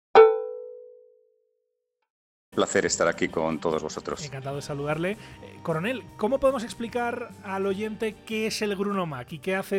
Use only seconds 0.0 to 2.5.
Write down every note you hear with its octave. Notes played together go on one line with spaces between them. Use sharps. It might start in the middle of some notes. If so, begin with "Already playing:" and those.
A4 B4 G5